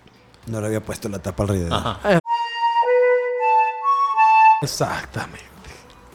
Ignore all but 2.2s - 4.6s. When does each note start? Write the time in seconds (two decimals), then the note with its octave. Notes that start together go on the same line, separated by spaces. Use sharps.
2.27 A#5
2.85 B4
3.38 A5
3.83 C#6
4.16 A5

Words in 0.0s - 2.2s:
No le había puesto la tapa al radiador. Ajá.